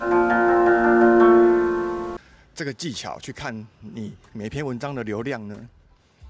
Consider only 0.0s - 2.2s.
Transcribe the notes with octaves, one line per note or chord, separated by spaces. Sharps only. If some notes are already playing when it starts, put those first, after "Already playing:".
Already playing: A#2 C4
F3
A#2
C4
A#2
D4
A#2
A3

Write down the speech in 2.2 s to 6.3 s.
这个技巧去看你每篇文章的流量呢？